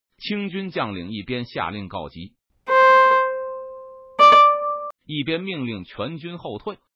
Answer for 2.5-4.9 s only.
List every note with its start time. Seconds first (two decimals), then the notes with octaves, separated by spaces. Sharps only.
2.69 C5
4.19 D5